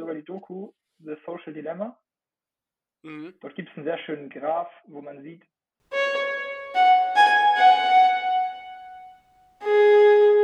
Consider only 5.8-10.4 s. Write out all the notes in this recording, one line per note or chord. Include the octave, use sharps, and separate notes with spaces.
C#5
F#5
G#5
F#5
G#4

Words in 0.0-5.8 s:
sogar die Doku The Social Dilemma. Mhm. Dort gibt es einen sehr schönen Graph, wo man sieht,